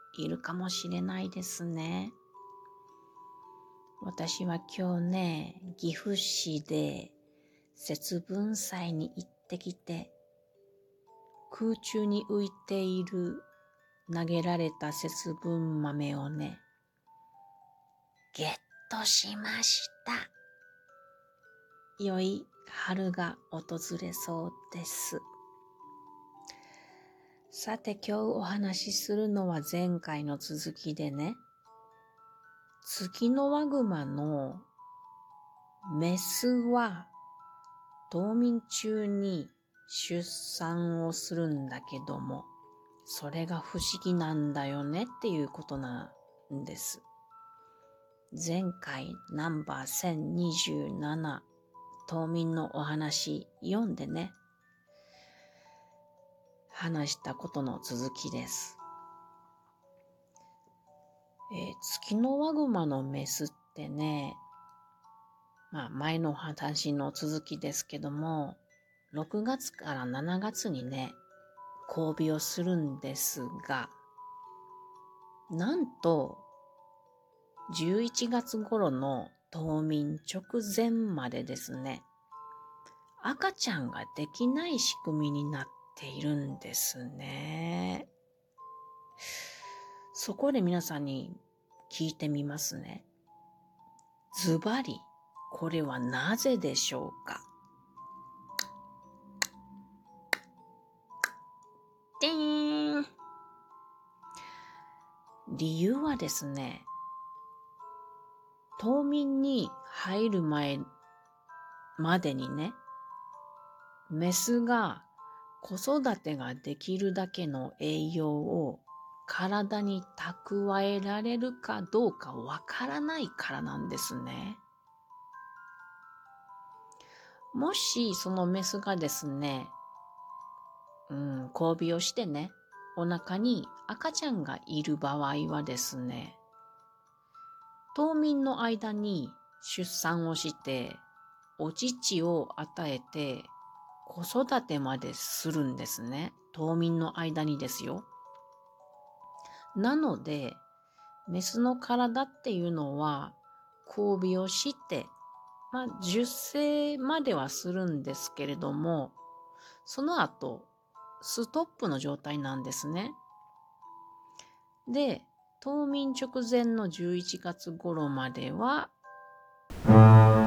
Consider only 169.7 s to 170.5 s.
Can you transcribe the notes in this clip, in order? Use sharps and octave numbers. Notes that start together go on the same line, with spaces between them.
A2